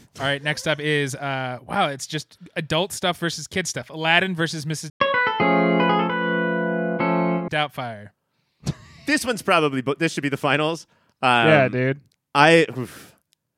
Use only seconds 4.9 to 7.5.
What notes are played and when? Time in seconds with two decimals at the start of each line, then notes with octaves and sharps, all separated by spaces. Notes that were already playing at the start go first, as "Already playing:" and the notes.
5.01 C#5
5.14 B4
5.27 A4
5.40 F3 A3 C#4 G#4
5.80 B4
5.89 G#4
5.99 A4
6.10 B4
7.00 F3 A3 C#4 A4